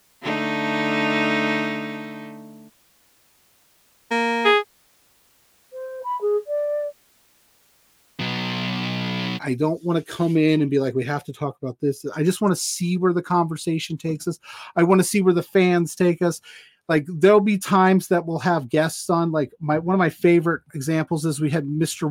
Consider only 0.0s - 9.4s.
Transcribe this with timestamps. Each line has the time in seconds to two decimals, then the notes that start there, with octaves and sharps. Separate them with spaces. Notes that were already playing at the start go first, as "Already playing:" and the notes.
0.22 D3 A3 D#4
4.11 A#3
4.45 G#4
5.73 C5
6.04 B5
6.21 G#4
6.47 D5
8.20 B2 F#3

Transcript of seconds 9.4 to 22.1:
I don't want to come in and be like, we have to talk about this. I just want to see where the conversation takes us. I want to see where the fans take us. Like there'll be times that we'll have guests on. Like my one of my favorite examples is we had Mr.